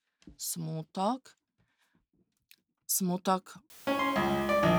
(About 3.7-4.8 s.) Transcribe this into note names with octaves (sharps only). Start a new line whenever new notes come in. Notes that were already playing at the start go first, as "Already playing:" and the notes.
C#4
C6
C#2
D5
A#1